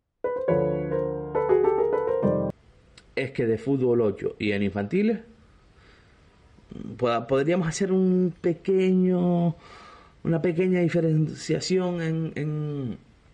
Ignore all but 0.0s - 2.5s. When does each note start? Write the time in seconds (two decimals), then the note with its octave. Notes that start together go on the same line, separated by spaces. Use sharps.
0.24 B4
0.36 C5
0.48 D2 D3 F3 B4 C#5
0.91 A#4 C5
1.35 A4 B4
1.49 F#4 G#4
1.64 G4 A4
1.78 G#4 A#4
1.93 A4 B4
2.07 A#4 C5
2.22 F2 C3 D#3 G3 C5 D5